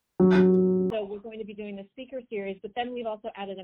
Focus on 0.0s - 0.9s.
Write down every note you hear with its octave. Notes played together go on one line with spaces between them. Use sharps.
F#3
F#3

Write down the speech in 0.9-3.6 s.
So we're going to be doing the speaker series, but then we've also added a